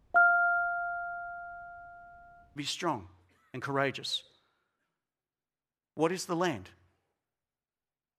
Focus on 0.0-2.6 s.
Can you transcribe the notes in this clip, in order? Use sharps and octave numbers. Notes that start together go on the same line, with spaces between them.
F5 F6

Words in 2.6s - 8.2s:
be strong and courageous. What is the land?